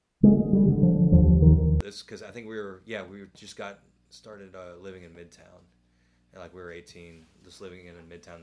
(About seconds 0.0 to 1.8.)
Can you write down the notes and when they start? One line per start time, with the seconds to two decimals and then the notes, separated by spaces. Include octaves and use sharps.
0.23 D3 G#3
0.53 G3
0.68 D3
0.83 F3
1.12 D#2 F3
1.42 D#3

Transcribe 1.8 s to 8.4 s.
this because I think we were yeah we just got started uh, living in Midtown, and like we were 18, just living in a Midtown,